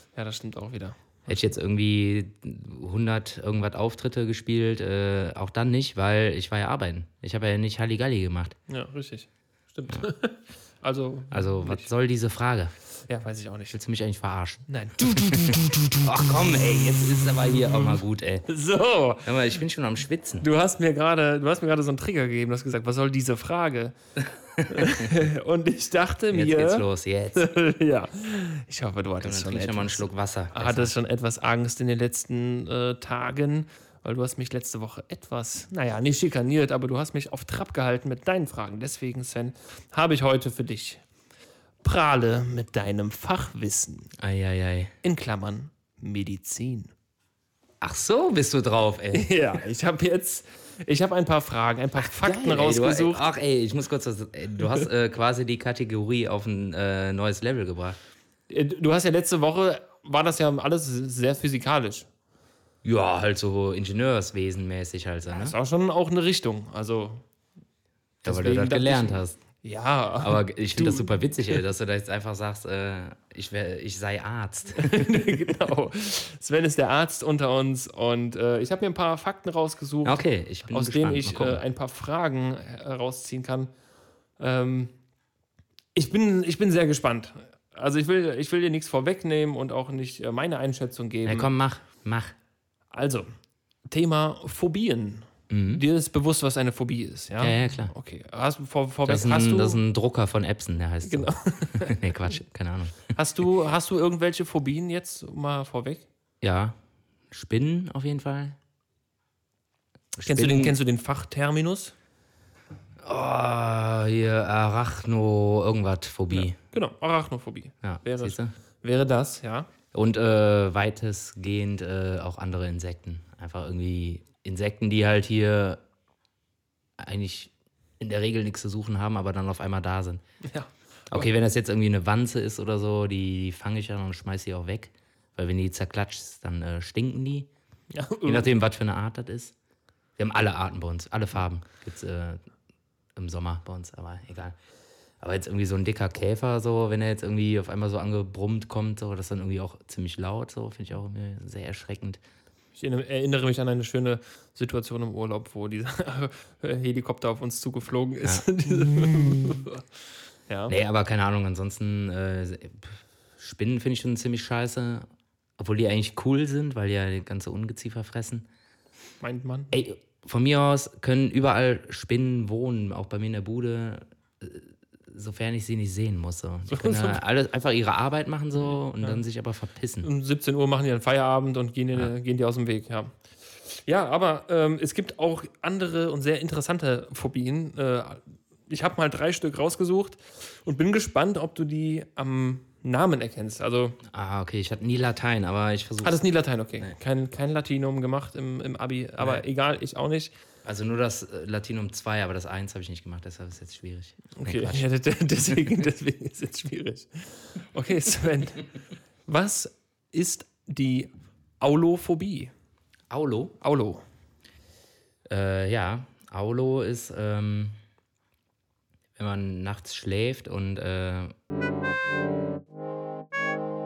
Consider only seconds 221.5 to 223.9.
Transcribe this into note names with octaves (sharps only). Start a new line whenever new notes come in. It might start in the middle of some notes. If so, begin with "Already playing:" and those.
Already playing: F#2 D3 G3
B4
C5
F#2 D3 G3
D#3 G#3 C4
D#3 G#3 C4 C#5